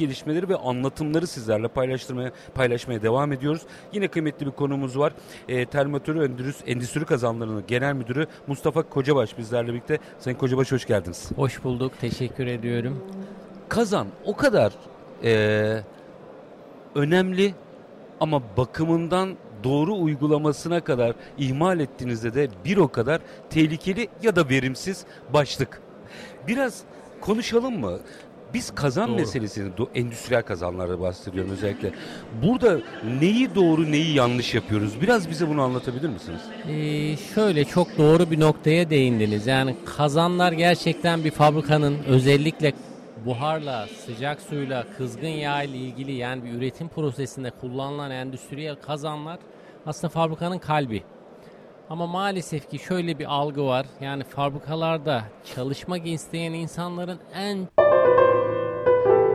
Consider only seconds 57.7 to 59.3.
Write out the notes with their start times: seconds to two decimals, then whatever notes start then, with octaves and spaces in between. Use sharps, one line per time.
57.78 D5
57.91 C5
58.05 B4
58.18 C5
58.86 B4
59.05 G4
59.09 A4